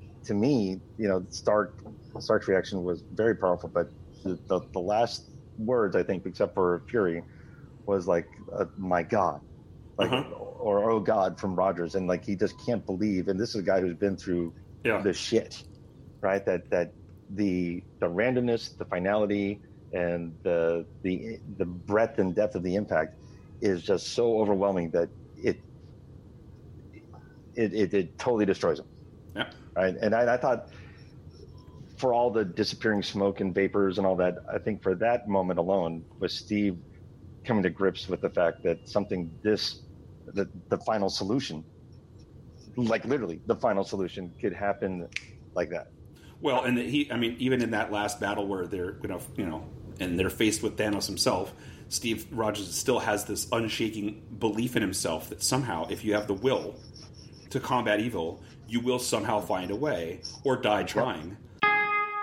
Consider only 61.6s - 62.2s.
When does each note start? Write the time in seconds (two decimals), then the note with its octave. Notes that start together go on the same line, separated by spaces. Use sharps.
61.63 G#4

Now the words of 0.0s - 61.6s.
to me, you know, Stark Stark's reaction was very powerful, but the, the, the last words I think, except for Fury, was like, uh, "My God," like Uh-huh. or "Oh God" from Rogers, and like he just can't believe. And this is a guy who's been through Yeah. the shit, right? That that the the randomness, the finality, and the the the breadth and depth of the impact is just so overwhelming that it it, it, it totally destroys him yeah. right? And I, I thought for all the disappearing smoke and vapors and all that, I think for that moment alone was Steve coming to grips with the fact that something this, the, the final solution, like literally the final solution, could happen like that. Well, and he, I mean, even in that last battle where they're going to, you know, and they're faced with Thanos himself, Steve Rogers still has this unshaking belief in himself that somehow, if you have the will to combat evil, you will somehow find a way or die trying.